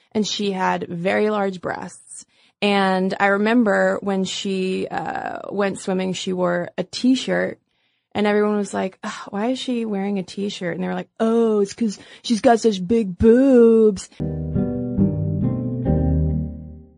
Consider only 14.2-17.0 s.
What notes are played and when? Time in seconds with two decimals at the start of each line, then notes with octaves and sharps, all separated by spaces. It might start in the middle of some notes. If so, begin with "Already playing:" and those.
Already playing: D#2 D#3 G3 B3
14.55 B2 G3 B3
14.98 G2 D#3 G3
15.42 B2 A3 C4
15.85 D#2 D#3 G3 C4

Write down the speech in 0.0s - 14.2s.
and she had very large breasts. And I remember when she uh, went swimming, she wore a t-shirt and everyone was like, why is she wearing a t-shirt? And they were like, oh, it's cause she's got such big boobs.